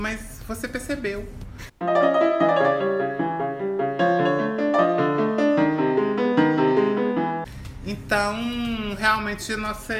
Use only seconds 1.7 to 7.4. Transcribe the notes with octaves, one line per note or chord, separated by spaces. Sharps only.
F3
D#5
D5
C#4 D#5
D#5
E4
E3 D#5
D5
C#5
C#3 D5
G3 C#5
C#3
E3
C#3
G3
C#3
F3 C#5
D3
C#5
A3
D4
D5
F3 D#5
D3
A3
D4
D#3
C3
G#3
B3
D#3
C3
G#3
B3
E3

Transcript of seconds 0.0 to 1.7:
mas você percebeu.